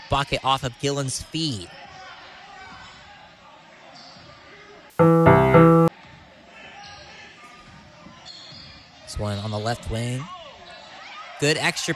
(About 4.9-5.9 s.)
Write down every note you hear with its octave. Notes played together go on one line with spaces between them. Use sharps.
E3
C2
E3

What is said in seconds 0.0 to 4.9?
bucket off of Gillen's feed.